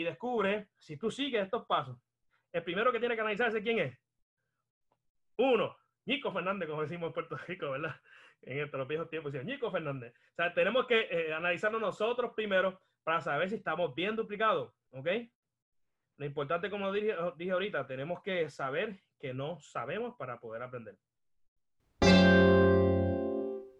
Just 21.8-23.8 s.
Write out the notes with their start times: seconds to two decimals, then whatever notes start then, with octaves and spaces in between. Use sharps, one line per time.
22.02 F#2 A3 C#4 F4 G4 C5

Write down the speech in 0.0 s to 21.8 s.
descubre si tú sigues estos pasos. El primero que tiene que analizarse quién es. Uno, Nico Fernández, como decimos en Puerto Rico, ¿verdad? En los viejos tiempos, decía Nico Fernández. O sea, tenemos que eh, analizarlo nosotros primero para saber si estamos bien duplicados, ¿ok? Lo importante, como dije, dije ahorita, tenemos que saber que no sabemos para poder aprender.